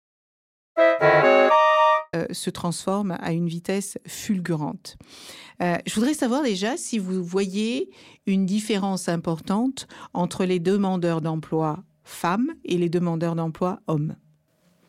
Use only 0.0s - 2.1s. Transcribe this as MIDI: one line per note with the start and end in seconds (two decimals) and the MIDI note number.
0.77 0.91 64
0.77 0.91 72
0.77 0.91 75
0.77 0.91 76
1.00 1.19 41
1.00 1.19 50
1.00 1.19 51
1.00 1.19 61
1.00 1.19 64
1.00 1.19 75
1.22 1.49 56
1.22 1.49 60
1.22 1.49 66
1.22 1.49 73
1.49 1.96 75
1.49 1.96 82
1.49 1.96 86